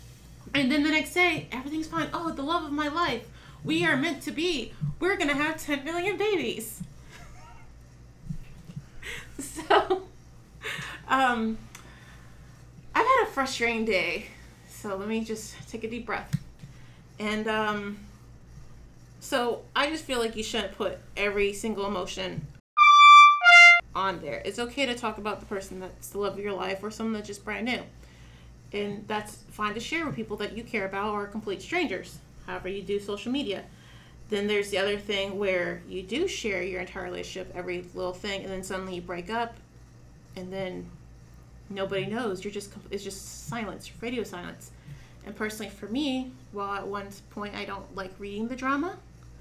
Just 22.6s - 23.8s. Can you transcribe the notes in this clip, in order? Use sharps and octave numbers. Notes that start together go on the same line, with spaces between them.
D6
F5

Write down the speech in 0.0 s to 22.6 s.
And then the next day, everything's fine. Oh, the love of my life. We are meant to be. We're going to have 10 million babies. so, um, I've had a frustrating day. So let me just take a deep breath. And um, so I just feel like you shouldn't put every single emotion